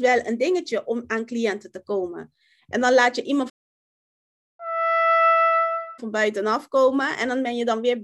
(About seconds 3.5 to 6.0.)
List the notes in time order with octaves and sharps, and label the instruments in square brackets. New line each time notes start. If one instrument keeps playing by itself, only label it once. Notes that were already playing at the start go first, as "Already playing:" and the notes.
[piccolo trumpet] E5